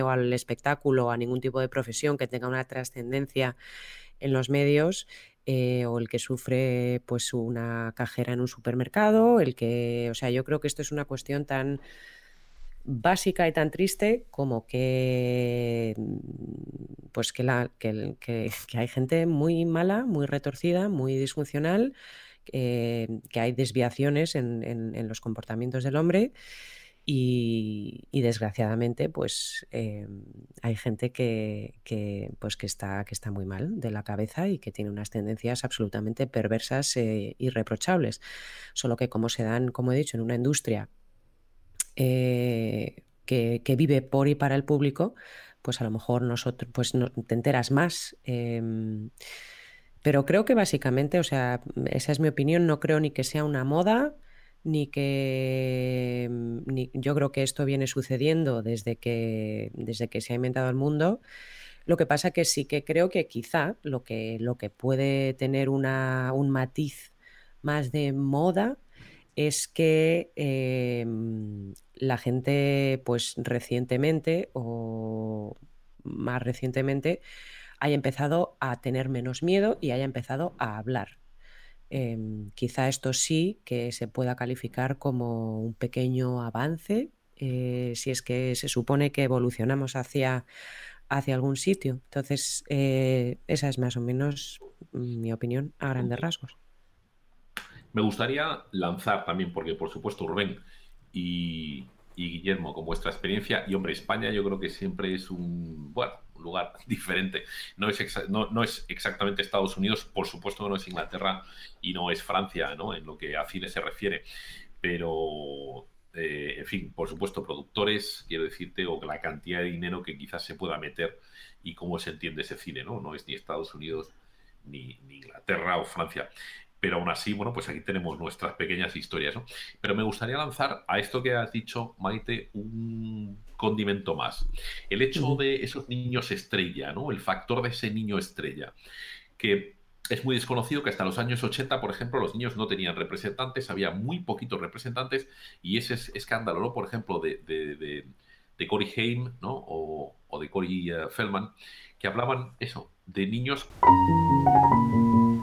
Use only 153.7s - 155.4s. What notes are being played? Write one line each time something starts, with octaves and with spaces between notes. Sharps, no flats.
B5
F#2 A#5
E3
C#3
F#5
C#3 G#5
A#5
A#2 B5
A#2
A#2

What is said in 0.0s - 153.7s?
o al espectáculo a ningún tipo de profesión que tenga una trascendencia en los medios eh, o el que sufre pues una cajera en un supermercado, el que, o sea, yo creo que esto es una cuestión tan básica y tan triste como que mm, pues que, la, que, hay gente muy mala, muy retorcida, muy disfuncional, eh, que hay desviaciones en, los comportamientos del hombre Y, desgraciadamente, pues em, hay gente que, pues, que, está, que está muy mal de la cabeza y que tiene unas tendencias absolutamente perversas e irreprochables. Solo que como se dan, como he dicho, en una industria eh, que, vive por y para el público, pues a lo mejor nosotros, pues te enteras más. Em, pero creo que básicamente, o sea, esa es mi opinión, no creo ni que sea una moda, ni que mm, yo creo que esto viene sucediendo desde que, desde que se ha inventado el mundo. Lo que pasa que sí que creo que quizá lo que, lo que puede tener una, un matiz más de moda es que em, la gente, pues recientemente o más recientemente, haya empezado a tener menos miedo y haya empezado a hablar. Em, quizá esto sí que se pueda calificar como un pequeño avance, eh, si es que se supone que evolucionamos hacia, hacia algún sitio. Entonces, eh, esa es más o menos mi opinión a grandes rasgos. Me gustaría lanzar también, porque por supuesto Rubén y, Guillermo, con vuestra experiencia, y hombre, España yo creo que siempre es un, bueno, un lugar diferente. No es, no, no, es exactamente Estados Unidos, por supuesto no es Inglaterra y no es Francia, ¿no? En lo que a cine se refiere. Pero, eh, en fin, por supuesto, productores, quiero decirte, o la cantidad de dinero que quizás se pueda meter y cómo se entiende ese cine, ¿no? No es ni Estados Unidos ni, ni Inglaterra o Francia pero aún así, bueno, pues aquí tenemos nuestras pequeñas historias, ¿no? Pero me gustaría lanzar a esto que has dicho, Maite, un condimento más. El hecho de esos niños estrella, ¿no? El factor de ese niño estrella, que es muy desconocido que hasta los años 80, por ejemplo, los niños no tenían representantes, había muy poquitos representantes, y ese escándalo, ¿no? Por ejemplo, de, de, de, Corey Haim, ¿no? O, de Corey eh, Feldman, que hablaban eso, de niños